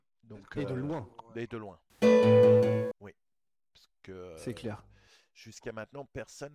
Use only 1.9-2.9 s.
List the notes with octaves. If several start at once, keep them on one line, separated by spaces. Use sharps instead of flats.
A3 B4 D5
A2
A2
A2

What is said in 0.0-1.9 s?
Donc, Et de euh, loin. Et de loin,